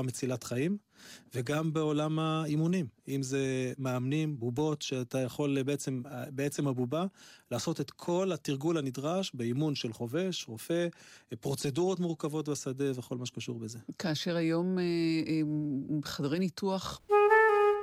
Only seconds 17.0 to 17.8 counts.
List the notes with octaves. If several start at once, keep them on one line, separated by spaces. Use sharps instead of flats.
G#4
A4
G#4